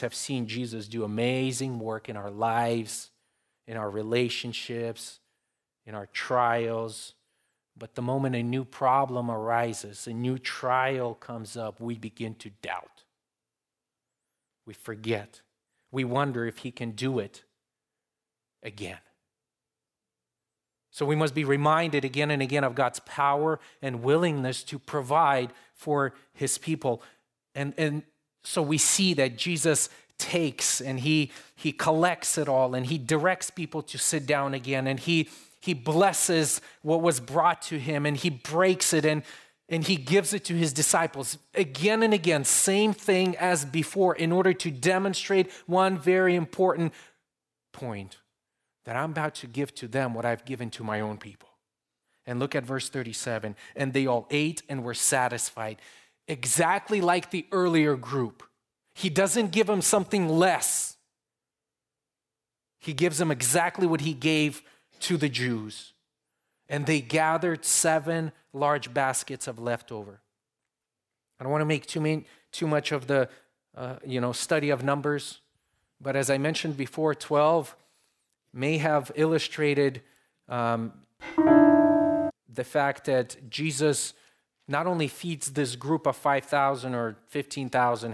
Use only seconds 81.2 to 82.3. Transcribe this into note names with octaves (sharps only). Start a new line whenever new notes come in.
D#4
D4 E4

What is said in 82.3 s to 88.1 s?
the fact that Jesus not only feeds this group of 5,000 or 15,000,